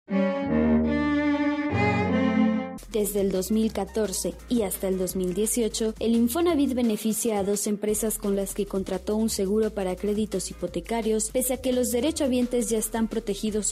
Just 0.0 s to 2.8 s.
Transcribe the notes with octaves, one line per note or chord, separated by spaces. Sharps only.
G3 C#4
D#2
D4
F#2 A#2 G#4
A3 C4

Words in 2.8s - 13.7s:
Desde el 2014 y hasta el 2018, el Infonavit beneficia a dos empresas con las que contrató un seguro para créditos hipotecarios, pese a que los derechohabientes ya están protegidos